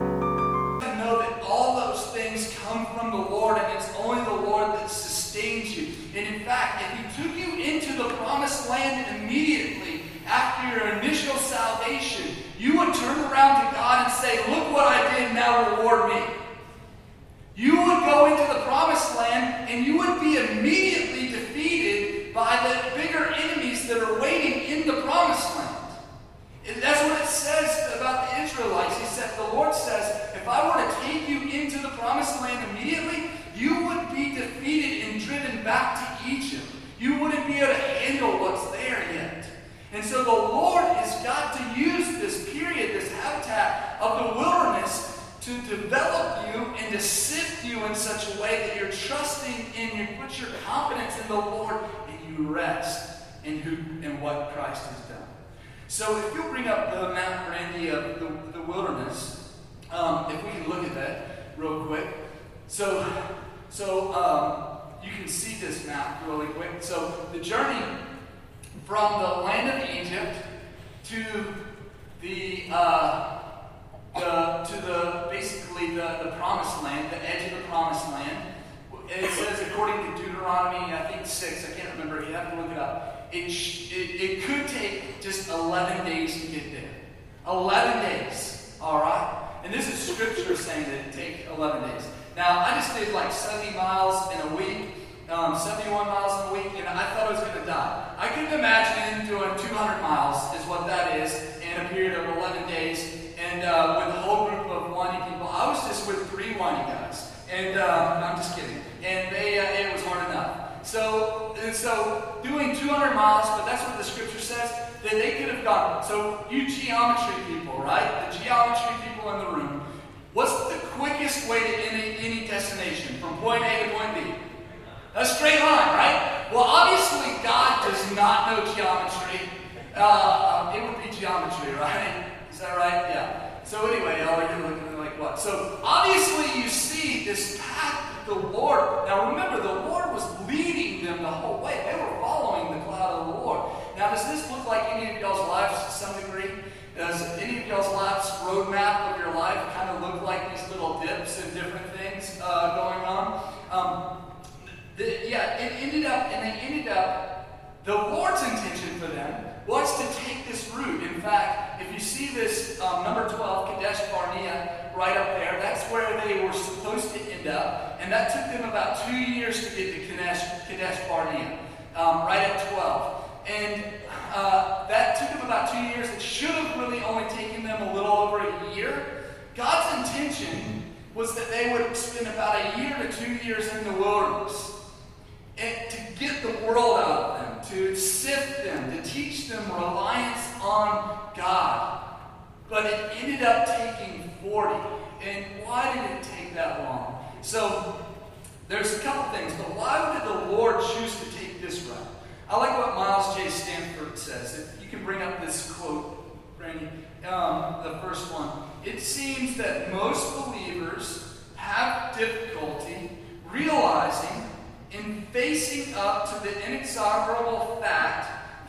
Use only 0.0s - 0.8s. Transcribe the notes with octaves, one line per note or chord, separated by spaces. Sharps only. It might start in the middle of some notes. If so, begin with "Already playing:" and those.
Already playing: C#2 C#3 F#3 B3
D6
D6
C6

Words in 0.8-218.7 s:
to know that all those things come from the Lord, and it's only the Lord that sustains you. And in fact, if He took you into the promised land immediately after your initial salvation, you would turn around to God and say, Look what I did, now reward me. You would go into the promised land and you would be immediately defeated by the bigger enemies that are waiting in the promised land. And that's what it says about the Israelites. He said, the Lord says, if I were to take you into the promised land immediately, you would be defeated and driven back to Egypt. You wouldn't be able to handle what's there yet. And so the Lord has got to use this period, this habitat of the wilderness to develop you and to sift you in such a way that you're trusting in, you put your confidence in the Lord and you rest in who and what Christ has done. So if you'll bring up the map, Randy, of the, the wilderness, um, if we can look at that real quick. So, so um, you can see this map really quick. So the journey from the land of Egypt to the uh, the, to the basically the, the promised land, the edge of the promised land. It says, according to Deuteronomy, I think six, I can't remember, you have to look it up. It, it, it could take just 11 days to get there. 11 days, all right? And this is scripture saying that it take 11 days. Now, I just did like 70 miles in a week, um, 71 miles a week, and I thought I was going to die. I couldn't imagine doing 200 miles, is what that is, in a period of 11 days and uh, with a whole group of whiny people. I was just with three whiny guys, and uh, I'm just kidding. And they, uh, it was hard enough. So, and so doing 200 miles, but that's what the scripture says that they could have gone. So you geometry people, right? The geometry people in the room. What's the quickest way to any, any destination from point A to point B? A straight line, right? Well, obviously God does not know geometry. Uh, it would be geometry, right? Is that right? Yeah. So anyway, y'all are looking like what? So obviously you see this path that the Lord. Now remember, the Lord was leading them the whole way. They were following the cloud of the Lord. Now does this look like any of y'all's lives to some degree? Does any of y'all's lives roadmap of your life kind of look like these little dips and different things uh, going on? Um, the, yeah, it ended up, and they ended up. The Lord's intention for them was to take this route. In fact, if you see this um, number 12, Kadesh Barnea, right up there, that's where they were supposed to end up. And that took them about two years to get to Kadesh, Kadesh Barnea, um, right at 12. And uh, that took them about two years. It should have really only taken them a little over a year. God's intention was that they would spend about a year to two years in the wilderness and to get the world out of them, to sift them, to teach them reliance on God. But it ended up taking 40. And why did it take that long? So there's a couple things, but why did the Lord choose to take this route? I like what Miles J. Stanford says. If you can bring up this quote, Brandy, um, the first one. It seems that most believers have difficulty realizing in facing up to the inexorable fact